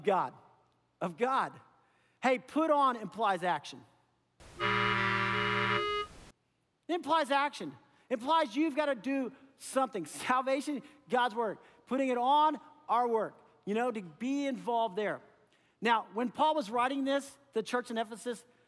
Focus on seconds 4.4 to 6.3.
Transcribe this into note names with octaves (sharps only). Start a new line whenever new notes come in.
A#2 G3 G#4
G4
G#4
G#4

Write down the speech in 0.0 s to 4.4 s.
God. Of God. Hey, put on implies action.